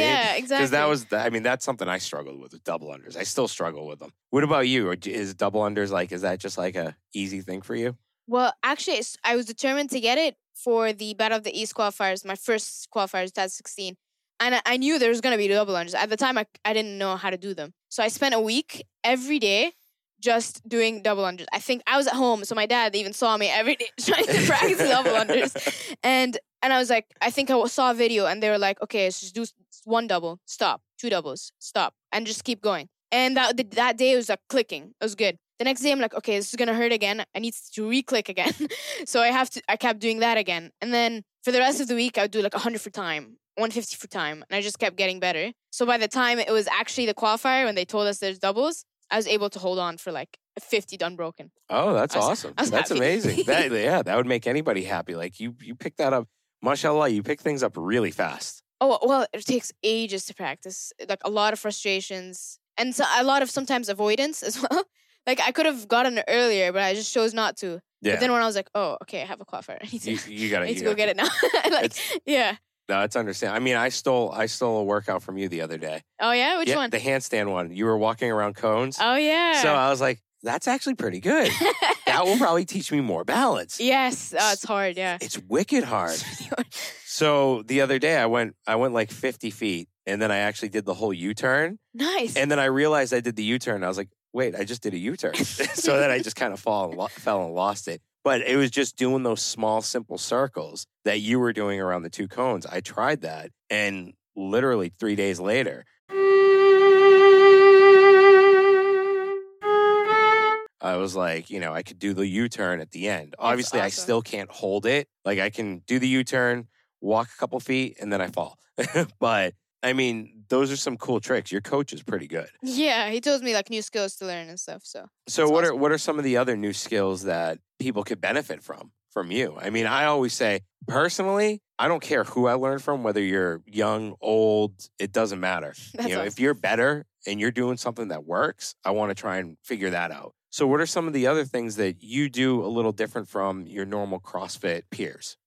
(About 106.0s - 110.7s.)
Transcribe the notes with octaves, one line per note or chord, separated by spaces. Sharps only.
G4
G#4
A4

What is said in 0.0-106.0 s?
yeah, exactly. Because that was, the, I mean, that's something I struggled with, with double unders. I still struggle with them. What about you? Is double unders like, is that just like a easy thing for you? well, actually, I was determined to get it for the Battle of the East qualifiers, my first qualifiers, 2016. And I, I knew there was going to be double unders. At the time, I, I didn't know how to do them. So I spent a week every day just doing double unders. I think I was at home, so my dad even saw me every day trying to practice double unders. And and I was like, I think I saw a video, and they were like, okay, let's just do one double, stop, two doubles, stop, and just keep going. And that that day was like clicking. It was good. The next day, I'm like, okay, this is gonna hurt again. I need to re-click again. so I have to. I kept doing that again, and then for the rest of the week, I would do like hundred for time. 150 for time, and I just kept getting better. So by the time it was actually the qualifier when they told us there's doubles, I was able to hold on for like 50 unbroken. Oh, that's I was- awesome. Was That's happy. amazing. That, yeah, that would make anybody happy. Like you, you pick that up. Mashallah, you pick things up really fast. Oh well, it takes ages to practice. Like a lot of frustrations and so, a lot of sometimes avoidance as well. Like I could have gotten it earlier, but I just chose not to. Yeah. But then when I was like, oh, okay, I have a qualifier. I need to, you, you gotta, I need to go get it now. like, yeah. No, it's understand. I mean, I stole, I stole a workout from you the other day. Oh yeah, which yeah, one? The handstand one. You were walking around cones. oh yeah. So I was like, that's actually pretty good. that will probably teach me more balance. yes, oh, it's hard. Yeah. It's wicked hard. So the other day I went I went like 50 feet and then I actually did the whole U-turn. nice. And then I realized I did the U-turn. I was like, wait, I just did a U-turn. so then I just kind of fall and lo- fell and lost it. But it was just doing those small, simple circles that you were doing around the two cones. I tried that. And literally three days later,